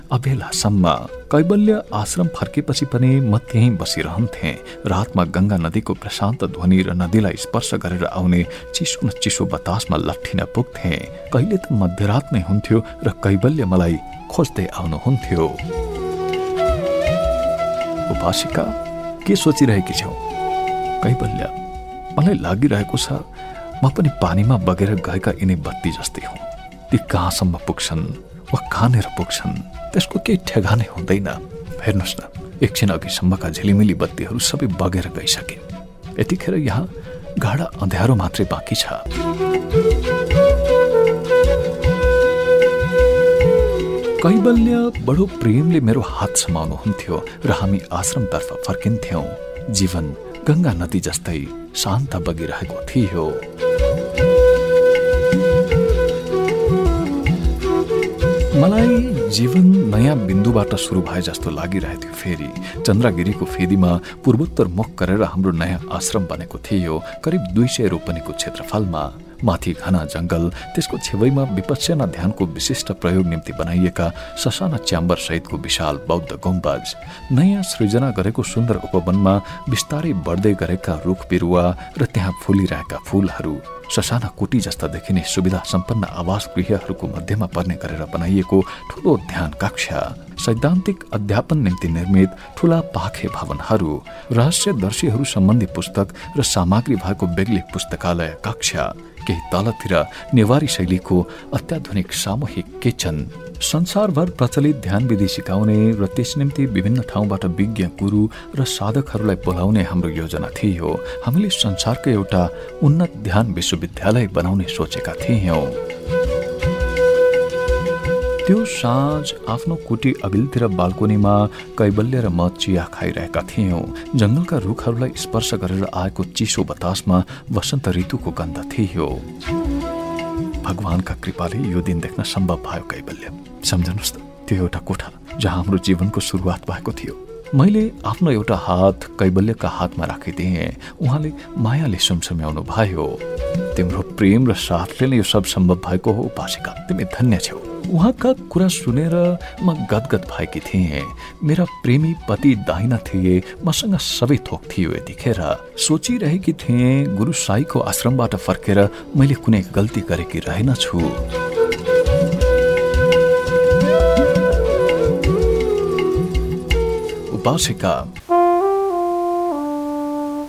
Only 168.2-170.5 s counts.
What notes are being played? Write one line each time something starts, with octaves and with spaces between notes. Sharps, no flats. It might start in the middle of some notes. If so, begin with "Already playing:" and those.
F4
G4
F4
D4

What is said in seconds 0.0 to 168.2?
अबेलासम्म कैबल्य आश्रम फर्केपछि पनि म त्यहीँ बसिरहन्थे। रातमा गङ्गा नदीको प्रशान्त ध्वनि र नदीलाई स्पर्श गरेर आउने चिसो न चिसो बतासमा लट्ठिन पुग्थे। कहिले त मध्यरात नै हुन्थ्यो र कैबल्य मलाई खोज्दै आउनुहुन्थ्यो। उपासिका के सोचिरहेकी छौ? कैबल्य मलाई लागिरहेको छ म पनि पानीमा बगेर गएका यिनै बत्ती जस्तै हुँ ती कहाँसम्म पुग्छन् वा कहाँनिर पुग्छन् त्यसको केही ठेगानै हुँदैन। हेर्नुहोस् न एकछिन अघिसम्मका झिलिमिली बत्तीहरू सबै बगेर गइसके। यतिखेर यहाँ गाडा अँध्यारो मात्रै बाँकी छ। कैबल्य बडो प्रेमले मेरो हात समाउनुहुन्थ्यो र हामी आश्रमतर्फ फर्किन्थ्यौँ। जीवन गङ्गा नदी जस्तै शान्त बगिरहेको थियो। मलाई जीवन नयाँ बिन्दुबाट सुरु भए जस्तो लागिरहेको थियो फेरि। चन्द्रगिरीको फेदीमा पूर्वोत्तर मुख गरेर हाम्रो नयाँ आश्रम बनेको थियो। करिब दुई सय रोपनीको क्षेत्रफलमा माथि घना जङ्गल त्यसको छेउमा विपक्षना ध्यानको विशिष्ट प्रयोग निम्ति बनाइएका ससाना च्याम्बर सहितको विशाल बौद्ध गुम्बज नयाँ सृजना गरेको सुन्दर उपवनमा बिस्तारै बढ्दै गरेका रुख बिरुवा र त्यहाँ फुलिरहेका फूलहरू ससाना कुटी जस्ता देखिने सुविधा सम्पन्न आवास गृहहरूको मध्यमा पर्ने गरेर बनाइएको ठुलो ध्यान कक्षा सैद्धान्तिक अध्यापन निम्ति निर्मित ठुला पाखे भवनहरू रहस्यदर्शीहरू सम्बन्धी पुस्तक र सामग्री भएको बेग्ली पुस्तकालय कक्षा। केही तलतिर नेवारी शैलीको अत्याधुनिक सामूहिक किचन संसारभर प्रचलित ध्यान विधि सिकाउने र त्यस निम्ति विभिन्न ठाउँबाट विज्ञ गुरु र साधकहरूलाई बोलाउने हाम्रो योजना थियो। हामीले संसारको एउटा उन्नत ध्यान विश्वविद्यालय बनाउने सोचेका थियौँ। त्यो साँझ आफ्नो कुटी अघिल्तिर बाल्कोनीमा कैबल्य र म चिया खाइरहेका थियौँ। जङ्गलका रुखहरूलाई स्पर्श गरेर आएको चिसो बतासमा वसन्त ऋतुको गन्ध थियो। भगवानका कृपाले यो दिन देख्न सम्भव भयो कैबल्य। सम्झनुहोस् त त्यो एउटा कोठा जहाँ हाम्रो जीवनको सुरुवात भएको थियो। मैले आफ्नो एउटा हात कैबल्यका हातमा राखिदिएँ। उहाँले मायाले सुमसुम्याउनु भयो। तिम्रो प्रेम र साथले नै यो सब सम्भव भएको हो उपासिका। तिमी धन्य छेउ। उहाँका कुरा सुनेर म गदगद भएकी थिएँ। मेरा प्रेमी पति दाहिना थिए मसँग सबै थोक थियो यतिखेर। सोचिरहेकी थिएँ गुरु साईको आश्रमबाट फर्केर मैले कुनै गल्ती गरेकी रहेनछु। उपासिका